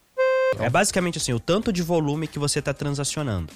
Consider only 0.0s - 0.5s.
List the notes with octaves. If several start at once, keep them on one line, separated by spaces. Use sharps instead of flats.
C5